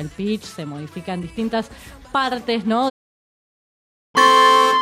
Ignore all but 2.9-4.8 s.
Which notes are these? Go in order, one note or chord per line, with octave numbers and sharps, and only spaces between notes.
C4 A4 C5 C6 C#6 A6